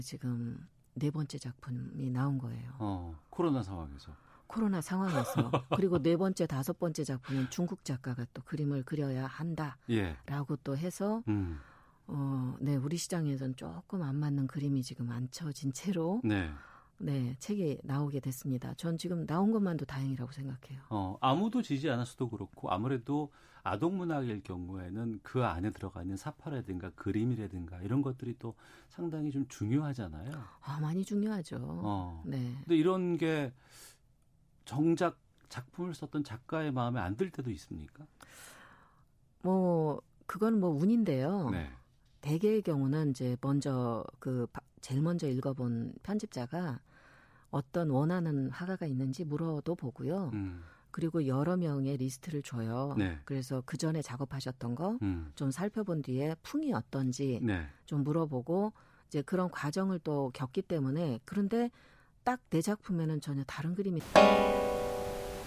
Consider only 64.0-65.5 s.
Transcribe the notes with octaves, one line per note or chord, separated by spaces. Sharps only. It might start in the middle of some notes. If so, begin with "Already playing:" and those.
G3 G#3 B3 C#4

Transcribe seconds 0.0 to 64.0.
지금 네 번째 작품이 나온 거예요. 어, 코로나 상황에서. 코로나 상황에서 그리고 네 번째 다섯 번째 작품은 중국 작가가 또 그림을 그려야 한다라고 예. 또 해서 음. 어, 네 우리 시장에서는 조금 안 맞는 그림이 지금 안 쳐진 채로 네. 네, 책이 나오게 됐습니다. 전 지금 나온 것만도 다행이라고 생각해요. 어, 아무도 지지 않았어도 그렇고 아무래도 아동 문학일 경우에는 그 안에 들어가 있는 사파라든가 그림이라든가 이런 것들이 또 상당히 좀 중요하잖아요. 아, 많이 중요하죠. 어. 네. 근데 이런 게 정작 작품을 썼던 작가의 마음에 안들 때도 있습니까? 뭐 그건 뭐 운인데요. 네. 대개의 경우는 이제 먼저 그 제일 먼저 읽어본 편집자가 어떤 원하는 화가가 있는지 물어도 보고요. 음. 그리고 여러 명의 리스트를 줘요. 네. 그래서 그 전에 작업하셨던 거좀 음. 살펴본 뒤에 풍이 어떤지 네. 좀 물어보고 이제 그런 과정을 또 겪기 때문에 그런데 딱내 작품에는 전혀 다른 그림이